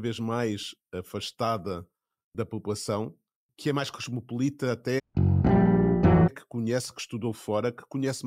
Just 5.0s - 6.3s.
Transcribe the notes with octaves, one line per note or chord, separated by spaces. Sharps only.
F#1
A#1 C#3 G3
A1 F2 E3 F#3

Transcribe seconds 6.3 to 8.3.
que conhece, que estudou fora, que conhece